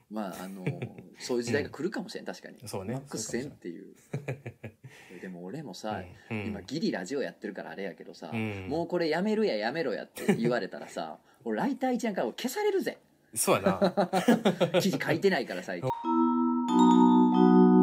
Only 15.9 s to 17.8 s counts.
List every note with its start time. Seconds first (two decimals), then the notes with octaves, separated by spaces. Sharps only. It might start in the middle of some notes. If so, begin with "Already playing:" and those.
Already playing: A#5
16.04 B3 E4
16.68 F#3 B3 D#4 F#4 A5
16.79 A#5
16.91 A5
17.32 F#3 B3 D#4 F#4